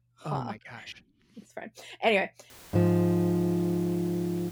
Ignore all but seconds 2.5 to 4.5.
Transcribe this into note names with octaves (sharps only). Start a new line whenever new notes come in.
G#2 F3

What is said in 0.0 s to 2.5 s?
Oh my gosh. Fine. Anyway,